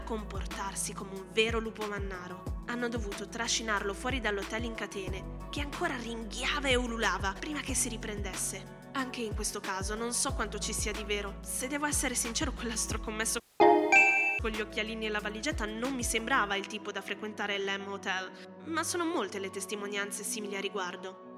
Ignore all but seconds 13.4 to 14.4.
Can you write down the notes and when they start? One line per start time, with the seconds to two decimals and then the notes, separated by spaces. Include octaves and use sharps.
13.60 D#4 F4 G#4
13.92 G5 D7 E7